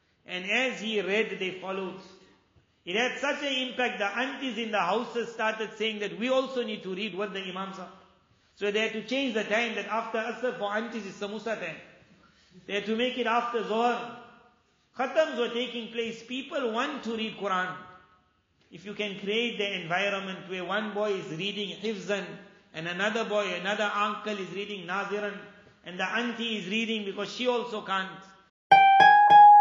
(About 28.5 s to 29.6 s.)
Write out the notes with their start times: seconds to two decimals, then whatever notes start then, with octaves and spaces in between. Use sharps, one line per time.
28.71 G5
29.00 G#5
29.30 G#5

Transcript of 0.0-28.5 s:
And as he read, they followed. It had such an impact, the aunties in the houses started saying that we also need to read what the imams are. So they had to change the time that after Asr for aunties is samosa time. They had to make it after Zohar. Khatams were taking place. People want to read Quran. If you can create the environment where one boy is reading Hifzan, and another boy, another uncle is reading Naziran, and the auntie is reading because she also can't.